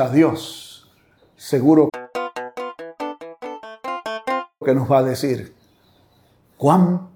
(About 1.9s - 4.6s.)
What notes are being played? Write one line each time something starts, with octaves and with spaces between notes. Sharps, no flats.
B2
B3 F4
B2
B3 F4
E3
B3 D4 A4
E3
B3 D4 A4
A3
C4 F4
A3
C4 F4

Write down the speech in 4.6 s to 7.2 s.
que nos va a decir cuán